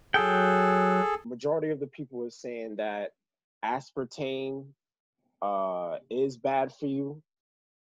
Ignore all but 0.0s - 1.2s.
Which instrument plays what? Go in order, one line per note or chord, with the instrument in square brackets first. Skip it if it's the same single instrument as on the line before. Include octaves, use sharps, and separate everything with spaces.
[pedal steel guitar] F#3 G5 [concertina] G#4 A4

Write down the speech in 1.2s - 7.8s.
majority of the people are saying that aspartame uh, is bad for you.